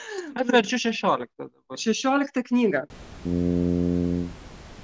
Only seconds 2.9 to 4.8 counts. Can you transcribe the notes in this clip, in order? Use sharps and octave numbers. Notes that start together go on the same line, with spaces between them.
F2